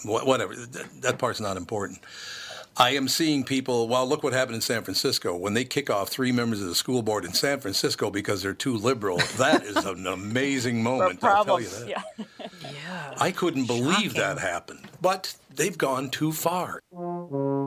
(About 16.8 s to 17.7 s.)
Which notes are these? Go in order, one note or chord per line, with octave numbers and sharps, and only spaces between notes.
F3
C#3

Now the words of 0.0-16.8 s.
Whatever. That, that part's not important. I am seeing people. Well, look what happened in San Francisco when they kick off three members of the school board in San Francisco because they're too liberal. That is an amazing moment. I'll tell you that. Yeah. Yeah. I couldn't believe that happened, but they've gone too far.